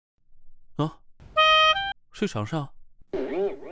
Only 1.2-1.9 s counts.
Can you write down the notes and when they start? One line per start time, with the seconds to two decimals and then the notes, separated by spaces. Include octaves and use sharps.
1.36 D#5
1.74 G5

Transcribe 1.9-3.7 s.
睡床上。”